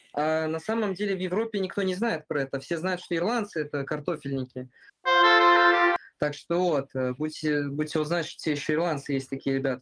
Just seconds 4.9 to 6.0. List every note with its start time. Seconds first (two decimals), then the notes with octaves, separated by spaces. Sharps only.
5.06 F4 C5
5.24 A4
5.40 C5
5.56 A4
5.73 G4